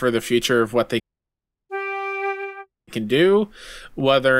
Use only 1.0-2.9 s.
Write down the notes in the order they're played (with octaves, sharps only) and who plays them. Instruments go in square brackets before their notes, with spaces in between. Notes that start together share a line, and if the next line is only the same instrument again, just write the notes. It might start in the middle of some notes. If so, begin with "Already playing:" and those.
[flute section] G4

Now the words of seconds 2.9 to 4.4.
can do, whether